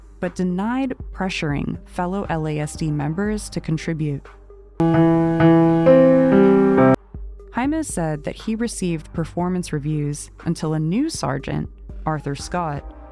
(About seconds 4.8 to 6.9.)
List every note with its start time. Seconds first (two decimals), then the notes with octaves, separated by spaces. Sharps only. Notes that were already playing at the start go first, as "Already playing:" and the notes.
Already playing: E3
4.94 E3
5.40 E3
5.86 C4
6.32 G3
6.78 C3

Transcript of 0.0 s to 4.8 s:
but denied pressuring fellow LASD members to contribute.